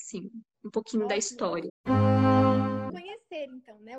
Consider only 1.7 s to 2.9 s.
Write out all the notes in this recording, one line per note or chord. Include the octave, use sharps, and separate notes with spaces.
G#2 C4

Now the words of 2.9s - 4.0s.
Conhecer, então, né?